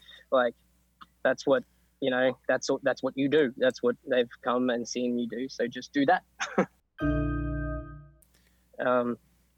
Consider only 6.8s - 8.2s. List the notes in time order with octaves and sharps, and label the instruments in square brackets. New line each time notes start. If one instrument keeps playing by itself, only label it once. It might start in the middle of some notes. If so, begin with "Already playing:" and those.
[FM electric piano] A#1 D3 E4 D#5 D#6 G6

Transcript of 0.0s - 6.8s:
like that's what you know that's what that's what you do. That's what they've come and seen you do. So just do that.